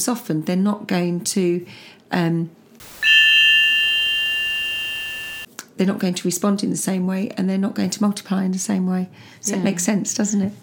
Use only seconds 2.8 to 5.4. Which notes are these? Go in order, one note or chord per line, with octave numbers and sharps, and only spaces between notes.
A6 E7 F7 G7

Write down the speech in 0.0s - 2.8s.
softened, they're not going to. Um,